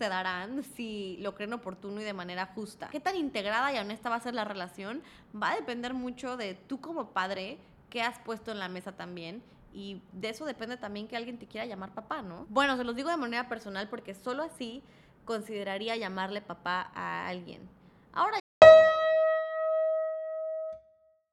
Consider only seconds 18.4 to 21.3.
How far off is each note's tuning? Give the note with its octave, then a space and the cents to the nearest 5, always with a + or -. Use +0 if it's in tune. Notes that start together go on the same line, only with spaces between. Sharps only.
D#5 +40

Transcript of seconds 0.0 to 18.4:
te darán si lo creen oportuno y de manera justa. Qué tan integrada y honesta va a ser la relación va a depender mucho de tú como padre, qué has puesto en la mesa también y de eso depende también que alguien te quiera llamar papá, ¿no? Bueno, se los digo de manera personal porque solo así consideraría llamarle papá a alguien. Ahora